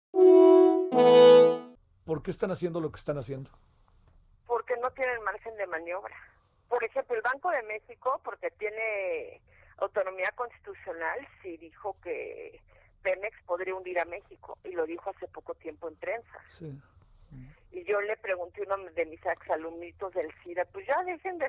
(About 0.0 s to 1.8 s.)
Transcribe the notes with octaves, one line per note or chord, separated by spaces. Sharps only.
E4 F#4
E3 A3 B3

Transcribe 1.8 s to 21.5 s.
¿por qué están haciendo lo que están haciendo? Porque no tienen margen de maniobra. Por ejemplo, el Banco de México, porque tiene autonomía constitucional, sí dijo que Pemex podría hundir a México y lo dijo hace poco tiempo en prensa. Sí. Y yo le pregunté a uno de mis exalumnitos del CIRA, pues ya dejen de